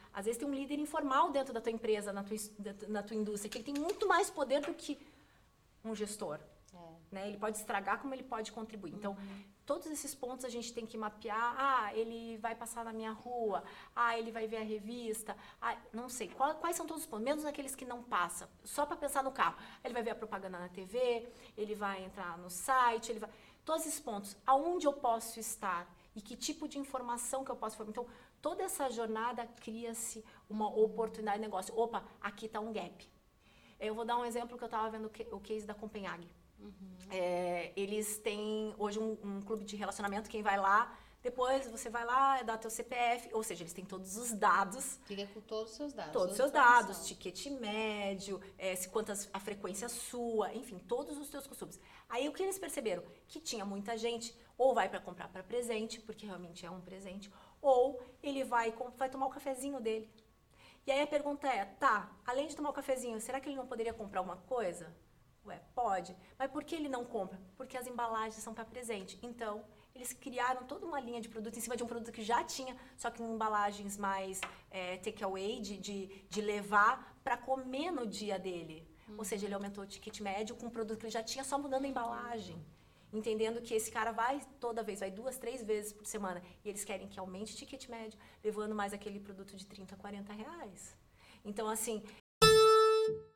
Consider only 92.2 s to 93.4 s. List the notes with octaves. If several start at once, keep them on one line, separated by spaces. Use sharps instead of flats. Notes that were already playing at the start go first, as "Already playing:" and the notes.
A4